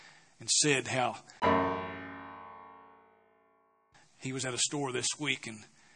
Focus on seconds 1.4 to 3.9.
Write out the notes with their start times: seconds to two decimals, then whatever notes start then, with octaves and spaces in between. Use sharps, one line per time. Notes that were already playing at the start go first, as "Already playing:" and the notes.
1.42 A1 F#2 B5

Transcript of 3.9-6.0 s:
he was at a store this week and